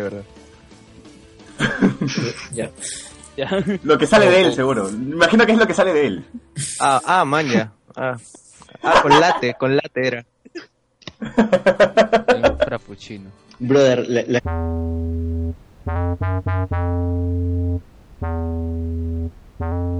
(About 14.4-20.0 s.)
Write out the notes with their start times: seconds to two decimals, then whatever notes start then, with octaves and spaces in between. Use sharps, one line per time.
14.45 E2
15.86 E2
15.96 F2
16.21 F#2
16.46 F#2
16.71 F2
18.22 E2
19.60 E2
19.72 F2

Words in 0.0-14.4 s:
verdad? Ya. Ya. Lo que sale de él, seguro. Me imagino que es lo que sale de él. Ah, ah, maña. Ah. ah, con late, con late era. Frappuccino. Brother, la, la